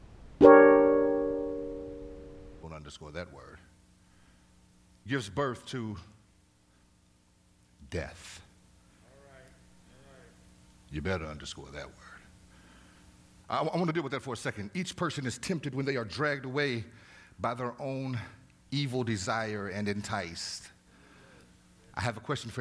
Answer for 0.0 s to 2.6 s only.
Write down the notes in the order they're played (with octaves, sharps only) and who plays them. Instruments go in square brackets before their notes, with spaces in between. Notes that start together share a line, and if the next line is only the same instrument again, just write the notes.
[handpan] D4 G4 A#4 C#5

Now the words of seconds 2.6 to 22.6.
want to underscore that word, gives birth to death. You better underscore that word. I, I want to deal with that for a second. Each person is tempted when they are dragged away by their own evil desire and enticed. I have a question for